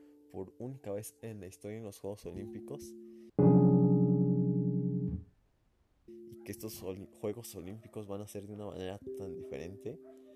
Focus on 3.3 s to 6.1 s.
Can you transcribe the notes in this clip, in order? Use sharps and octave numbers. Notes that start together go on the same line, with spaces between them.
C3 F3 F#3 C#4 D4 G#4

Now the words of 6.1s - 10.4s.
que estos Juegos Olímpicos van a ser de una manera tan diferente